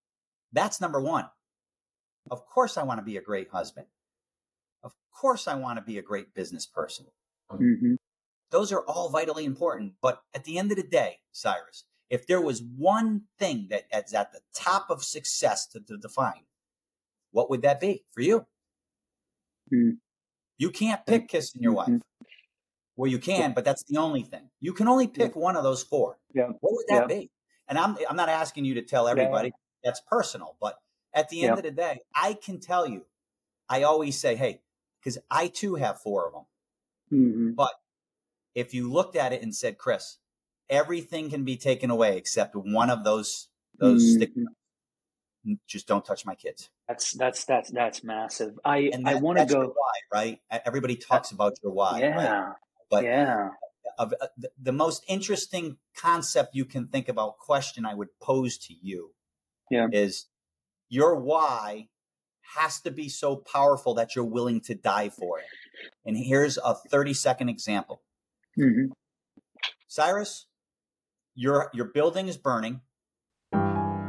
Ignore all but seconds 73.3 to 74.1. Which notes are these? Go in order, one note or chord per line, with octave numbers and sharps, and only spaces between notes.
G2 E3 G5
G#5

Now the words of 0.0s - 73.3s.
that's number one. Of course, I want to be a great husband. Of course, I want to be a great business person. Mm-hmm. Those are all vitally important. But at the end of the day, Cyrus, if there was one thing that is at the top of success to, to define, what would that be for you? Mm-hmm. You can't pick kissing your mm-hmm. wife. Well, you can, but that's the only thing. You can only pick yeah. one of those four. Yeah. What would that yeah. be? And I'm I'm not asking you to tell everybody. That's personal, but at the end yep. of the day, I can tell you, I always say, hey, because I too have four of them. Mm-hmm. But if you looked at it and said, Chris, everything can be taken away except one of those those mm-hmm. stick just don't touch my kids. That's that's that's that's massive. I that, I want to go why right. Everybody talks about your why. Yeah, right? but yeah. Of, uh, the, the most interesting concept you can think about, question I would pose to you, yeah. is your why has to be so powerful that you're willing to die for it. And here's a 30 second example. Mm-hmm. Cyrus, your, your building is burning.